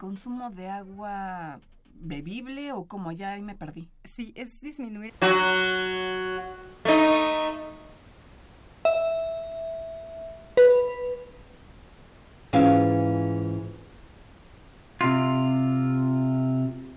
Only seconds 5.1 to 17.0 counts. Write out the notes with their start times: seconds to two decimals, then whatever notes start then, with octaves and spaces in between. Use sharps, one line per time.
5.22 F#3 F#4
6.85 A3 D#4
8.85 E5
10.57 B4
12.53 G#2 E3 C#4 F4 F5
15.01 C3 F4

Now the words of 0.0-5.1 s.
consumo de agua bebible o como ya ahí me perdí? Sí, es disminuir